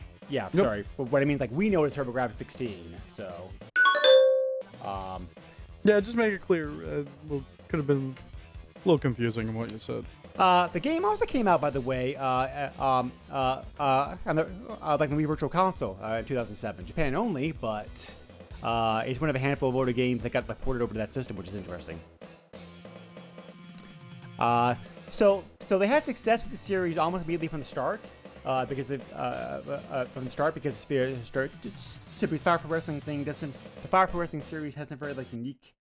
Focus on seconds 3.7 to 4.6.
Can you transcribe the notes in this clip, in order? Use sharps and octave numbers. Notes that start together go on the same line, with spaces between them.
F#6
C#6
D5
C5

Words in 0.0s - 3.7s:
Yeah. Yep. Sorry. But what I mean is like we know it's TurboGrafx 16. So,